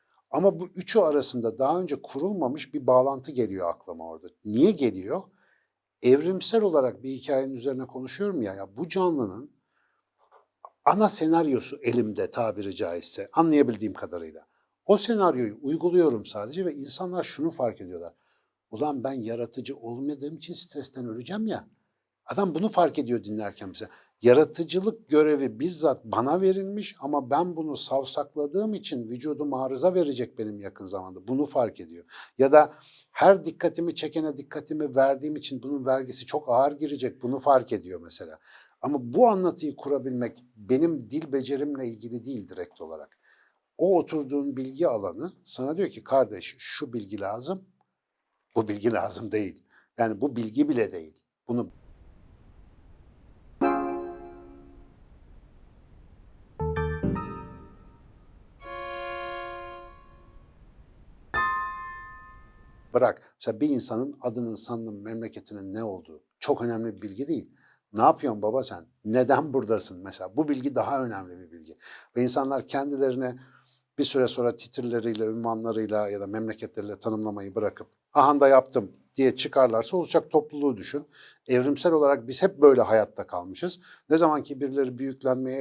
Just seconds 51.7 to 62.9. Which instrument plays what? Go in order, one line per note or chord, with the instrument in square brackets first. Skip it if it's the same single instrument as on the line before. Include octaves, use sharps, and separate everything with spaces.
[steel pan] C#4 F4 G#4 G5 E6
[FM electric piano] D#2 A4
D#2 A4 D6 G6 A6
B1 F2 G#2 D#3 G3
A#5 D#6 E6
[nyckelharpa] F4 C#5
[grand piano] C6 D#6 A6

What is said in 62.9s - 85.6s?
bırak. Mesela bir insanın adının, sanının, memleketinin ne olduğu çok önemli bir bilgi değil. Ne yapıyorsun baba sen? Neden buradasın mesela? Bu bilgi daha önemli bir bilgi. Ve insanlar kendilerine bir süre sonra titirleriyle, ünvanlarıyla ya da memleketleriyle tanımlamayı bırakıp aha da yaptım diye çıkarlarsa olacak topluluğu düşün. Evrimsel olarak biz hep böyle hayatta kalmışız. Ne zaman ki birileri büyüklenmeye,